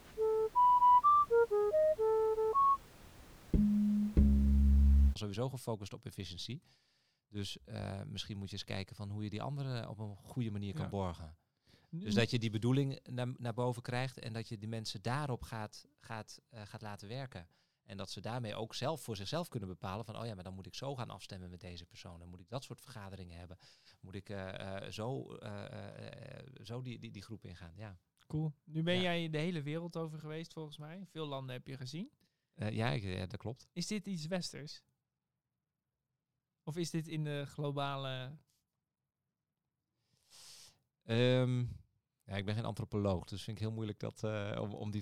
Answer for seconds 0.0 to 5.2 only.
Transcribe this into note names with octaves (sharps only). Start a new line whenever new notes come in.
A4
B5
B5
D6
A#4
G#4
D#5
A4
A4
C#6
G#3
C#2